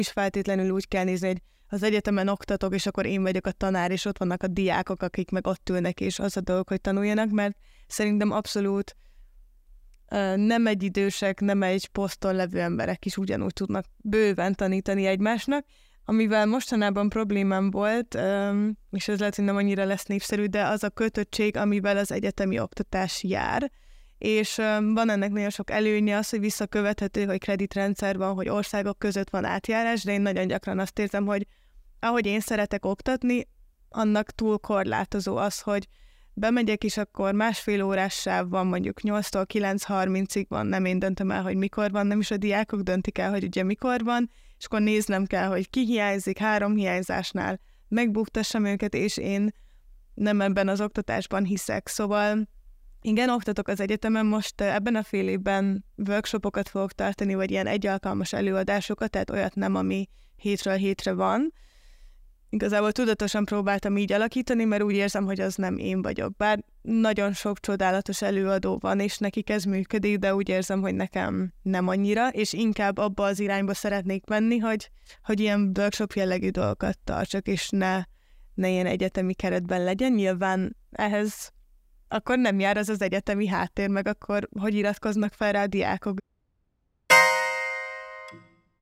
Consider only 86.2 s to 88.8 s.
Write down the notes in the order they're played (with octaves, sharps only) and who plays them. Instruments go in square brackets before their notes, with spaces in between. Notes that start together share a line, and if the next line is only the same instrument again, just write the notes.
[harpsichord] C5 D#5 F#5 A#5 C6